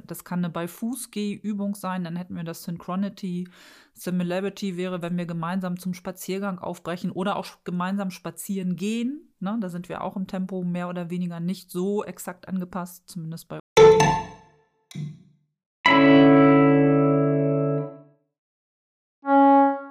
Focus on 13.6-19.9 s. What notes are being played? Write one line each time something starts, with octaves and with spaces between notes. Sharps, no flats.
A4
A5
D3 C#4 E4 B5
C#4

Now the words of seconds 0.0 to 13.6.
Das kann eine bei Fußgeh-Übung sein. Dann hätten wir das Synchronity. Similarity wäre, wenn wir gemeinsam zum Spaziergang aufbrechen oder auch gemeinsam spazieren gehen. Ne? Da sind wir auch im Tempo mehr oder weniger nicht so exakt angepasst, zumindest bei